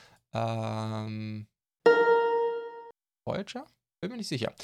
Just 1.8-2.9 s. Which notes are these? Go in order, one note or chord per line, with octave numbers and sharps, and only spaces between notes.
A#4